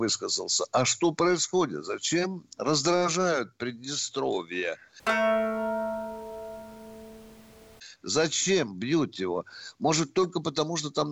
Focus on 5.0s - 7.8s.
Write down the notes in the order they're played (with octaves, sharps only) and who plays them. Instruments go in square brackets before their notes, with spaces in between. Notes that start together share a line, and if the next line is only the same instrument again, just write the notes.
[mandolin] A3 A#4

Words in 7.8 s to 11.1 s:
Зачем бьют его? Может, только потому, что там